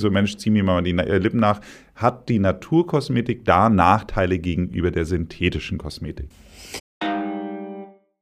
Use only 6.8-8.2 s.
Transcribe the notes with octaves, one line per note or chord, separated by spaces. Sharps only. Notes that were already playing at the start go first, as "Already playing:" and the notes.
G3 G#3 D#4 B4 F5 A#5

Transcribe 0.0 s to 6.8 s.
so, Mensch, zieh mir mal die äh, Lippen nach. Hat die Naturkosmetik da Nachteile gegenüber der synthetischen Kosmetik?